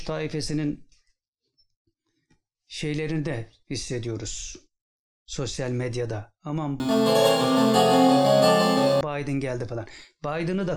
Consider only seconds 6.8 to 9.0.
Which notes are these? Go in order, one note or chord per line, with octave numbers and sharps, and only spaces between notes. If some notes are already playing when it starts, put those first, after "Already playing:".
Already playing: C3
A3
E3 C5
C#5
C4 A#4 C5
C3
A3
F3 F#4 G#4
C4
C#3
G#3
F3 G4 A4
C4
C#3